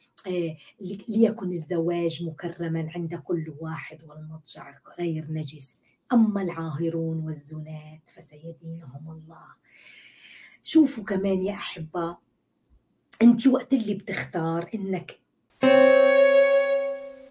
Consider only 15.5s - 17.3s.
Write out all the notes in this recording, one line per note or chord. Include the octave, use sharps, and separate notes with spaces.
C4 C#5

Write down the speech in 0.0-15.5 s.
آه، ليكن الزواج مكرما عند كل واحد والمضجع غير نجس. أما العاهرون والزنات فسيدينهم الله. شوفوا كمان يا أحبة أنت وقت اللي بتختار إنك